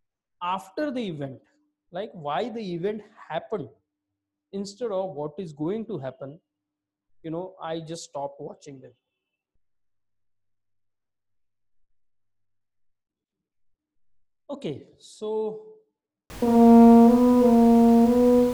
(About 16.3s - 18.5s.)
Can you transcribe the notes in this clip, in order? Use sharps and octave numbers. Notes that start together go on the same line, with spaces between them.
A#3
B3
A#3
B3